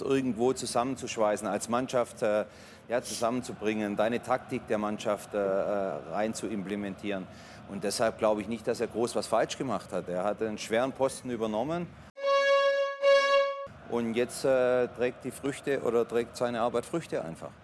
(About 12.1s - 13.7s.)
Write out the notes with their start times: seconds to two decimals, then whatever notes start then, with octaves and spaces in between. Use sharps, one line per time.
12.22 C#5
13.01 C#5